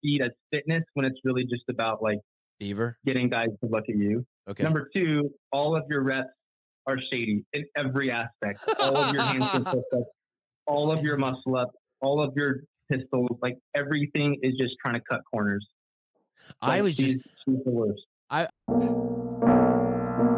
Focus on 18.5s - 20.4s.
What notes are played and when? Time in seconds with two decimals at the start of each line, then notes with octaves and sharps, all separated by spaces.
18.68 B1 B2 A#3
19.42 B1 B2 A#3
20.18 B2 A#3